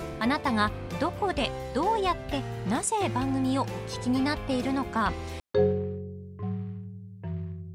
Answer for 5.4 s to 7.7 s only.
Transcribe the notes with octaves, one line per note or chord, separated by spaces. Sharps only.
F#2 C#3 F#3 G#4 C5
G#2 F#3
F#2 E3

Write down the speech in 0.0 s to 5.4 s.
あなたがどこでどうやってなぜ番組をお聞きになっているのか。